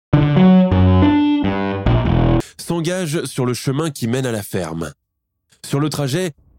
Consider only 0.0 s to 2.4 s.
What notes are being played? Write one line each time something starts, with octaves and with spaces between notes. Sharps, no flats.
D3
F#3
F#2
D4
G2
A#1
E1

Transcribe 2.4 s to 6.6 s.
s'engage sur le chemin qui mène à la ferme. Sur le trajet,